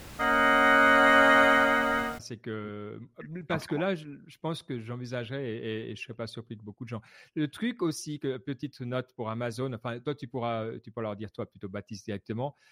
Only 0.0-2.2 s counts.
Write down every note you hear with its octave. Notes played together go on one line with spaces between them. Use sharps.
A#3 C#4 D#5 F#5